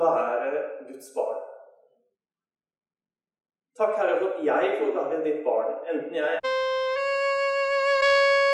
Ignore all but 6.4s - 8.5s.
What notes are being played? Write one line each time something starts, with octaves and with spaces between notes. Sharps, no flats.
C5
C#5
C#5